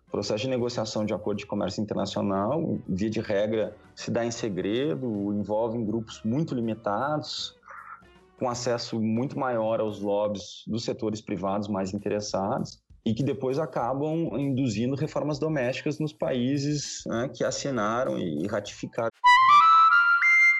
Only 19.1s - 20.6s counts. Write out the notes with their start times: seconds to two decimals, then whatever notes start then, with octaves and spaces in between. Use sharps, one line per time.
19.24 B5
19.37 C6
19.49 D6
19.60 E6
19.91 F6
20.22 C7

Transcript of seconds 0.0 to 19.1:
o processo de negociação de acordo de comércio internacional, via de regra, se dá em segredo, envolve grupos muito limitados, com acesso muito maior aos lobbies dos setores privados mais interessados e que depois acabam induzindo reformas domésticas nos países né, que assinaram e ratificaram